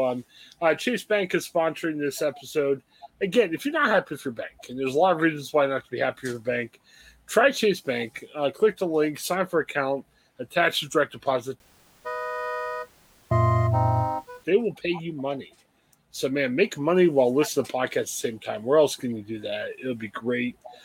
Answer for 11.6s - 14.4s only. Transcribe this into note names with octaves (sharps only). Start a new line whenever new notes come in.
B4 D#5
F#2 A#2 F4 D#5 E5 C6
C4 D#4
B4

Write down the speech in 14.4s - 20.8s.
They will pay you money. So, man, make money while listening to the podcast at the same time. Where else can you do that? It'll be great.